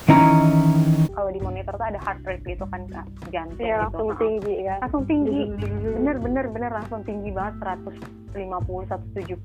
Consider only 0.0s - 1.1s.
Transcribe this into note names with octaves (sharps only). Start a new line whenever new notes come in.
D#3 E3 C#4 D#4 E4 A#5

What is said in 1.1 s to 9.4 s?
kalau di monitor tuh ada heart rate gitu kan kak jantung ya gitu. langsung Ha-ha. tinggi kan Langsung tinggi. Bener bener bener langsung tinggi banget 150, 170,